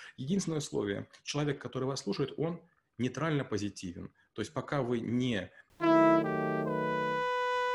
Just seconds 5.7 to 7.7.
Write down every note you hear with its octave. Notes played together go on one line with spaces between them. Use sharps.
D#3 F#3 A3 E4
G4
B4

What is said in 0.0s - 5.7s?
Единственное условие, человек, который вас слушает, он нейтрально позитивен. То есть пока вы не